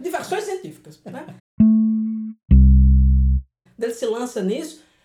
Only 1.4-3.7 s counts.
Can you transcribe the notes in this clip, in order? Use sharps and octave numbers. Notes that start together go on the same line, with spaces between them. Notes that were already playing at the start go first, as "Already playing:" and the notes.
A3
C2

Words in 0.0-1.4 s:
diversões científicas, né?